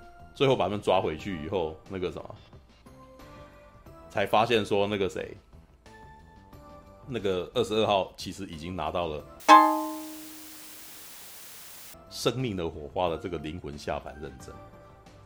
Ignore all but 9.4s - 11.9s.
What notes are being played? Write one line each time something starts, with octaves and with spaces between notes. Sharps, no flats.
D#4 G#5 A5 C6